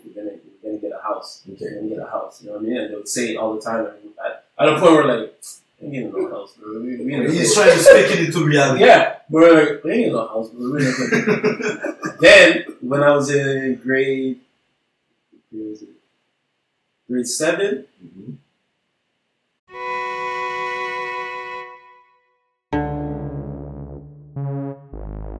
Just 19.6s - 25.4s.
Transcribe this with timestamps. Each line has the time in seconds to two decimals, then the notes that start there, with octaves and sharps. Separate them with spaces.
19.73 F#4 B4
22.73 C#2 D3
24.36 C#3
24.93 G#1